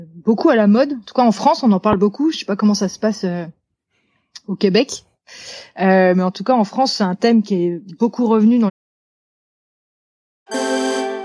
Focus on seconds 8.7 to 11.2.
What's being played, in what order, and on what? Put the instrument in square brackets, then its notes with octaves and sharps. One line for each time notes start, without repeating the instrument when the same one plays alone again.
[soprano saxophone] A3 [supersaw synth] C4 G6 [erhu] G4